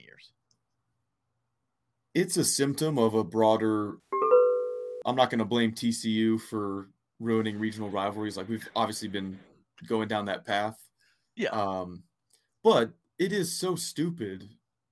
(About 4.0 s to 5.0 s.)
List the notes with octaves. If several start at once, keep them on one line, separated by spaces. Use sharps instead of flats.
G4
A4
B4